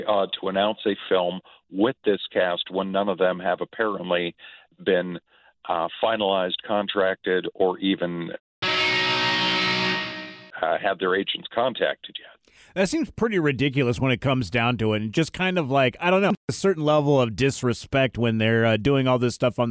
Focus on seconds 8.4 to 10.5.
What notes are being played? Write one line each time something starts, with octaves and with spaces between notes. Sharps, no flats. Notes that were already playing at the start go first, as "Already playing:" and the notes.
F#3 D#4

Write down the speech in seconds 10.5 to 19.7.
uh, had their agents contacted yet. That seems pretty ridiculous when it comes down to it. And just kind of like, I don't know, a certain level of disrespect when they're uh, doing all this stuff on